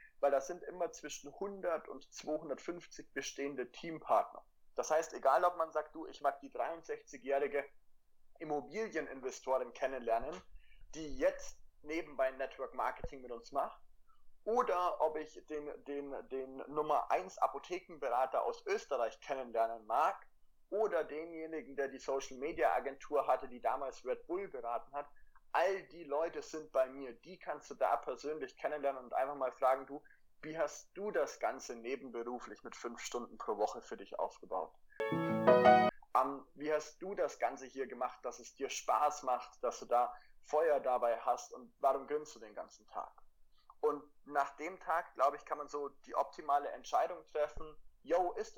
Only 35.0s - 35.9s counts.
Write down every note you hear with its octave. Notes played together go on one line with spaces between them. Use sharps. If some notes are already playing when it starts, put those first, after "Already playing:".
Already playing: A4 C#5
E3
A2
F#3 B4 D#5
A2 D#5 F#5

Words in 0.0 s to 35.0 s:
weil das sind immer zwischen 100 und 250 bestehende Teampartner. Das heißt, egal ob man sagt, du, ich mag die 63-jährige Immobilieninvestorin kennenlernen, die jetzt nebenbei Network Marketing mit uns macht. Oder ob ich den, den, den Nummer 1 Apothekenberater aus Österreich kennenlernen mag. Oder denjenigen, der die Social Media Agentur hatte, die damals Red Bull beraten hat. All die Leute sind bei mir. Die kannst du da persönlich kennenlernen und einfach mal fragen, du, wie hast du das Ganze nebenberuflich mit fünf Stunden pro Woche für dich aufgebaut?